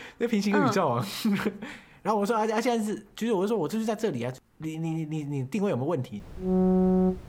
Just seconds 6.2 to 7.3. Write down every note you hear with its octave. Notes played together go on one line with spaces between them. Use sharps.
F#3